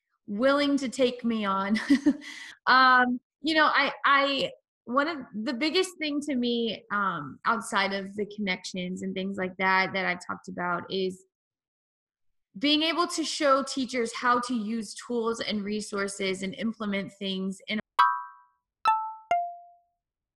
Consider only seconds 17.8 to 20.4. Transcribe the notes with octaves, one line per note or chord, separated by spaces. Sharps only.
B5 C#6 D#6 E6 G6
A5 E6
F5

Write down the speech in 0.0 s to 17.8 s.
willing to take me on. um, you know, I I one of the biggest thing to me um, outside of the connections and things like that that i talked about is being able to show teachers how to use tools and resources and implement things in